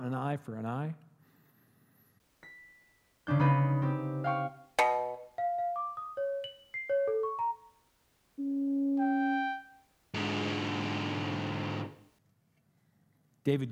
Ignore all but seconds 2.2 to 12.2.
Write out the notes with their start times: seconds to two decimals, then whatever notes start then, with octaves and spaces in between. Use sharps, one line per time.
2.43 B6
3.27 C#3 C#4 D4 G6
3.39 C#3 B3 D#4 B5 G6 D#7
3.82 C4 G4
4.24 F5 G5 C#6
4.79 B2
5.38 F5
5.58 F5
5.76 D6
5.97 D#6
6.17 C#5
6.44 F#7
6.74 C7
6.90 C#5
7.07 A4
7.23 C#6
7.39 A#5
8.39 C#4
8.99 G5
10.14 G#2 D3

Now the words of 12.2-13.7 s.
David